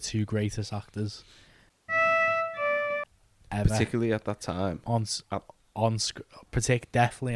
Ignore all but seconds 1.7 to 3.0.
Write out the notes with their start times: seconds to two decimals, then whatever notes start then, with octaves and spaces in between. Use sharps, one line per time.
1.90 E5
2.56 D5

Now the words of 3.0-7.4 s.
ever, particularly at that time. on s- on sc- partic- definitely